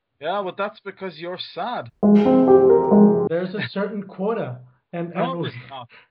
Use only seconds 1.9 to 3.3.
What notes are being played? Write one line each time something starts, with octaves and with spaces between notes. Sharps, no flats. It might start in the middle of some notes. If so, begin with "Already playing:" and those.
G#3
C4
G4
A#4
G#3